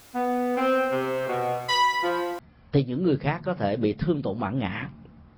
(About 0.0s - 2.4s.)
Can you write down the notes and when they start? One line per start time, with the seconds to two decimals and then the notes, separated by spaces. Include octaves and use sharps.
0.14 B3
0.57 C4
0.91 C3
1.28 B2
1.69 B5
2.03 F3